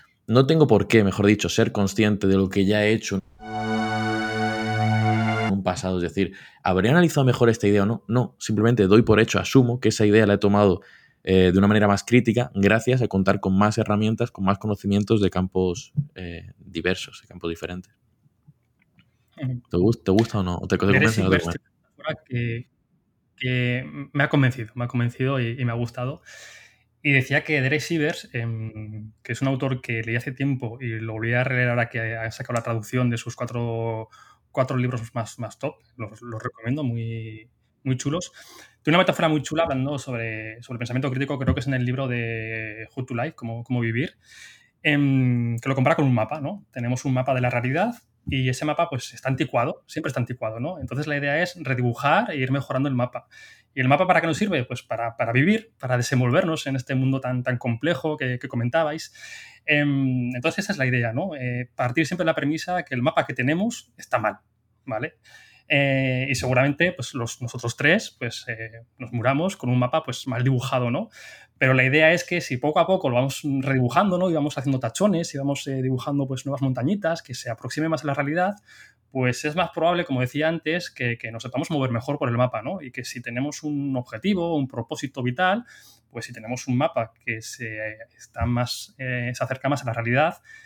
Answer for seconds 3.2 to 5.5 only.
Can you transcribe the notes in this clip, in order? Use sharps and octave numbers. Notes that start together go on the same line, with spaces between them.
A2 F#5
A2 F5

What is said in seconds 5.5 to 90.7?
un pasado, es decir, ¿habría analizado mejor esta idea o no? No, simplemente doy por hecho, asumo que esa idea la he tomado eh, de una manera más crítica gracias a contar con más herramientas, con más conocimientos de campos eh, diversos, de campos diferentes. ¿Te, gusta, o no? te, convence o no Que, que, me ha convencido, me ha convencido y, me ha gustado. Y decía que Derek Sivers, em, que es un autor que leí hace tiempo y lo volví a releer ahora que ha sacado la traducción de sus cuatro, cuatro libros más, más top, los, los recomiendo, muy, muy chulos. Tiene una metáfora muy chula hablando sobre, sobre pensamiento crítico, creo que es en el libro de How to Life, cómo, cómo vivir, em, que lo compara con un mapa, ¿no? Tenemos un mapa de la realidad y ese mapa pues está anticuado, siempre está anticuado, ¿no? Entonces la idea es redibujar e ir mejorando el mapa. ¿Y el mapa para qué nos sirve? Pues para, para vivir, para desenvolvernos en este mundo tan, tan complejo que, comentabais. Em, entonces esa es la idea, ¿no? Eh, partir siempre de la premisa que el mapa que tenemos está mal, ¿vale? Eh, y seguramente pues los, nosotros tres pues, eh, nos muramos con un mapa pues, mal dibujado, ¿no? Pero la idea es que si poco a poco lo vamos redibujando, ¿no? Y vamos haciendo tachones y vamos eh, dibujando pues, nuevas montañitas que se aproximen más a la realidad, pues es más probable, como decía antes, que, que, nos sepamos mover mejor por el mapa, ¿no? Y que si tenemos un objetivo, un propósito vital, pues si tenemos un mapa que se, está más, se acerca más a la realidad,